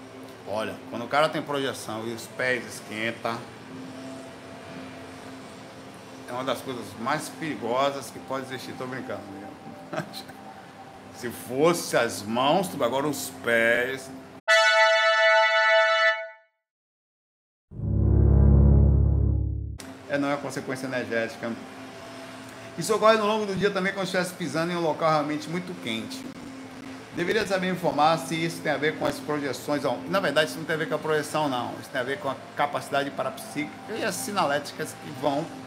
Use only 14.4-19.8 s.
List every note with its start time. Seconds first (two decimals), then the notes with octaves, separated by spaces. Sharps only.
14.47 E5 A5 F#6 A6 B6 C#7
17.76 G#1 C#2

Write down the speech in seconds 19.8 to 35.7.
é não é consequência energética. Isso ocorre no longo do dia também quando estivesse pisando em um local realmente muito quente. Deveria saber informar se isso tem a ver com as projeções. Na verdade, isso não tem a ver com a projeção, não. Isso tem a ver com a capacidade parapsíquica e as sinaléticas que vão